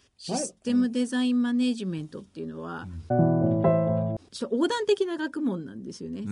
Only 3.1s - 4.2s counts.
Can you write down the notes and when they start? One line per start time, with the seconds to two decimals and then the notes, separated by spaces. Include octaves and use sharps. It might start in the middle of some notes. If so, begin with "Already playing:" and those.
Already playing: B2 D5 F#5
3.19 E3
3.41 A2
3.64 E3 C5 E5
3.87 A2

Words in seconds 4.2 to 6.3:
横断的な学問なんですよね。